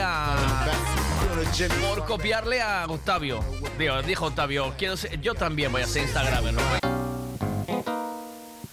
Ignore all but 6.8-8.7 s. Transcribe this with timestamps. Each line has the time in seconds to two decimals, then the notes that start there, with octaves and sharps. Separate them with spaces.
6.83 B1 C#4 G4 D5 F5
7.41 G1 G#2 F4
7.68 F3 G#3 B3
7.86 A#3 D#4 A#4 B4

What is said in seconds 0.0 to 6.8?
a, por copiarle a Octavio. Digo, dijo Octavio, quiero ser- yo también voy a ser Instagramer, ¿no? voy,